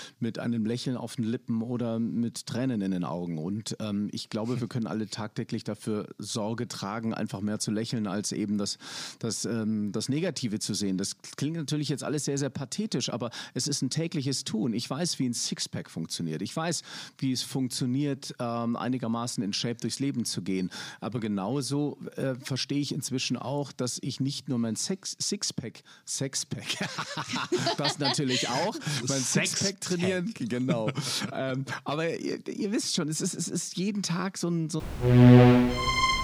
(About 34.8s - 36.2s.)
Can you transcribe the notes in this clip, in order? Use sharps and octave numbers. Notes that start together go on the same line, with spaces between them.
B2
C6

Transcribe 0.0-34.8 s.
mit einem Lächeln auf den Lippen oder mit Tränen in den Augen? Und ähm, ich glaube, wir können alle tagtäglich dafür Sorge tragen, einfach mehr zu lächeln, als eben das, das, ähm, das Negative zu sehen. Das klingt natürlich jetzt alles sehr, sehr pathetisch, aber es ist ein tägliches Tun. Ich weiß, wie ein Sixpack funktioniert. Ich weiß, wie es funktioniert, ähm, einigermaßen in Shape durchs Leben zu gehen. Aber genauso äh, verstehe ich ich inzwischen auch, dass ich nicht nur mein Sex Sixpack, Sexpack, das natürlich auch, mein Sixpack trainieren, genau. ähm, aber ihr, ihr, wisst schon, es ist, es ist jeden Tag so ein, so,